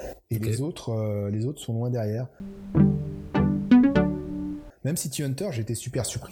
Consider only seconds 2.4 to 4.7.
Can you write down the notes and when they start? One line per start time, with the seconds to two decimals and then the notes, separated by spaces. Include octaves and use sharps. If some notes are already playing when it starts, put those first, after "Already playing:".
Already playing: G3
2.75 E2 D3 G3
3.34 E2 D3 G3 D4
3.71 B3
3.83 C#4
3.95 D2 D3 F#3 D4